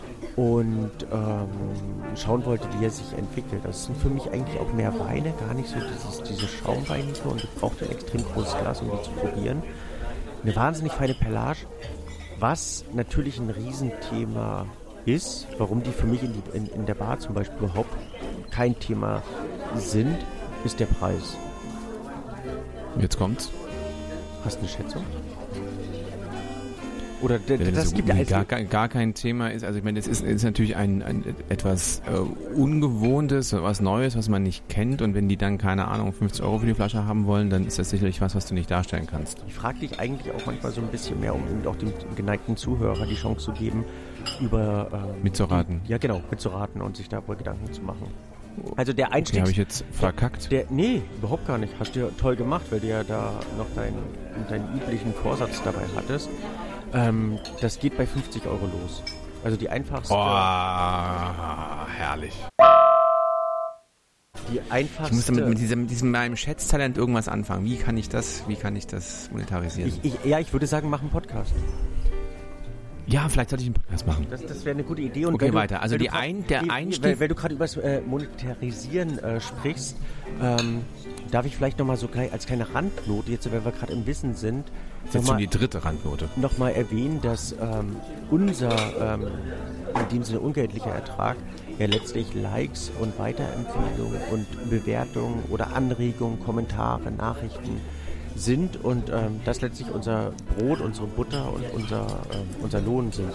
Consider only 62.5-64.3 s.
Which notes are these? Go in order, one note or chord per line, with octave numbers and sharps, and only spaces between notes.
E5 F5 C6 D6 E6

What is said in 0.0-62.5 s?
und ähm, schauen wollte, wie er sich entwickelt. Das sind für mich eigentlich auch mehr Weine, gar nicht so dieses, diese Schaumweinige und ich brauchte ein extrem großes Glas, um die zu probieren. Eine wahnsinnig feine Perlage, was natürlich ein Riesenthema ist, warum die für mich in, die, in, in der Bar zum Beispiel überhaupt kein Thema sind, ist der Preis. Jetzt kommt's. Hast du eine Schätzung? Oder das, das so gibt ja gar, gar, gar kein Thema ist. Also ich meine, das ist, ist natürlich ein, ein etwas äh, Ungewohntes, was Neues, was man nicht kennt. Und wenn die dann, keine Ahnung, 50 Euro für die Flasche haben wollen, dann ist das sicherlich was, was du nicht darstellen kannst. Ich frage dich eigentlich auch manchmal so ein bisschen mehr, um eben auch dem geneigten Zuhörer die Chance zu geben, über... Ähm, mitzuraten. Die, ja genau, mitzuraten und sich darüber Gedanken zu machen. Also der Einstieg. Okay, habe ich jetzt verkackt? Der, nee, überhaupt gar nicht. Hast du ja toll gemacht, weil du ja da noch deinen, deinen üblichen Vorsatz dabei hattest. Ähm, das geht bei 50 Euro los. Also die einfachste. Oh, herrlich.